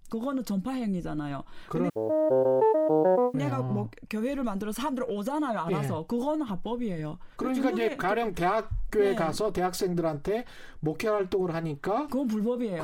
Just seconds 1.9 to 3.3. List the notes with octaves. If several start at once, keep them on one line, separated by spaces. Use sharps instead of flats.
A2
D#4
C3
C3
A4
D#4
D#3
F#3
B3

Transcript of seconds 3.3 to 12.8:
근데 내가 뭐 교회를 만들어 서 사람들 오잖아요. 알아서. 그거는 합법이에요. 그러니까 이제 가령 대학교에 네. 가서 대학생들한테 목회 활동을 하니까 그건 불법이에요.